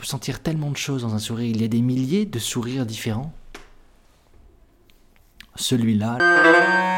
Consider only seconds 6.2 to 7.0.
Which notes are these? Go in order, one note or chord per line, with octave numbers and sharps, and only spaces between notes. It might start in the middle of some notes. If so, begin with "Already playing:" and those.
Already playing: F3 G6
D#3
E3
F3
F#3